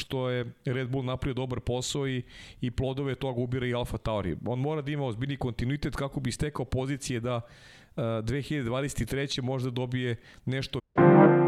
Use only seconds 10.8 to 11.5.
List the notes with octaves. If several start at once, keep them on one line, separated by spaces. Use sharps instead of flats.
D3 D#3 F3 G3 C4 F4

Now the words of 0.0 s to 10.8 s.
što je Red Bull napravio dobar posao i, i plodove toga ubira i Alfa Tauri. On mora da ima ozbiljni kontinuitet kako bi stekao pozicije da 2023. možda dobije nešto